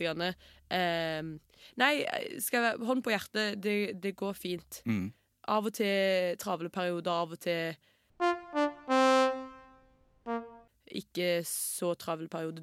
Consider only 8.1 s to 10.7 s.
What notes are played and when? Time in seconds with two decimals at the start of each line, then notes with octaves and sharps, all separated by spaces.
8.21 F4
8.55 D4
8.89 C4
10.27 A#3